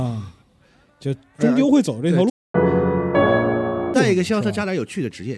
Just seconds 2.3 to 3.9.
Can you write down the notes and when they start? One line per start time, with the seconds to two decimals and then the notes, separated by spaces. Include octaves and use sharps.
2.54 F2 C#3 F#3 B4
3.14 A#1 A#2 G#3 C#5
3.25 C#5